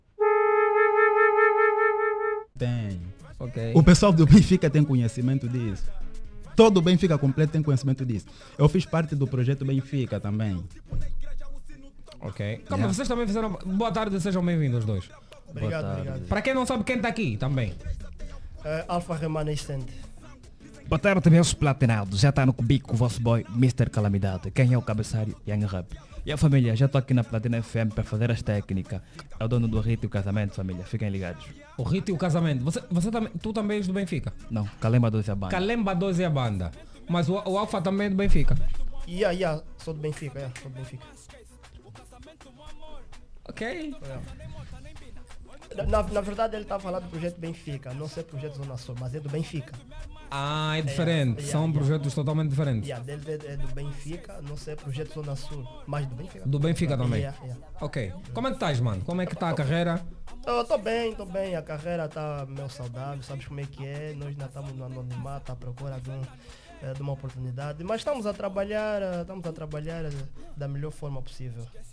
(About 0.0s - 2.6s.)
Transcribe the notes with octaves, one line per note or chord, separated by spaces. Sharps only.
G#4 A4